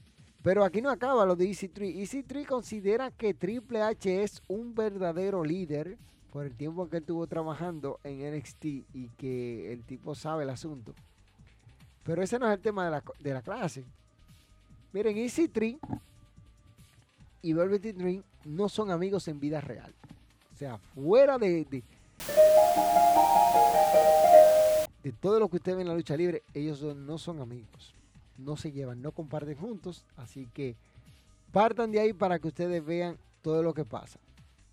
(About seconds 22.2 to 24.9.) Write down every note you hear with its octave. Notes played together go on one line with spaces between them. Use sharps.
D5
G4 C5 D#5
F5 G#5
D#4 F5 G#5
F5 G#5
D#4 G5 A#5
F5 G#5
A#4 F5 G#5
D#5 G5
A#4 D#5 G5
F5
D#4 C5 D#5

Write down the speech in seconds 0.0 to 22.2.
Pero aquí no acaba lo de Easy Tree. Easy Tree considera que Triple H es un verdadero líder por el tiempo que él estuvo trabajando en NXT y que el tipo sabe el asunto. Pero ese no es el tema de la, de la clase. Miren, Easy Tree y Velvet Dream no son amigos en vida real. O sea, fuera de,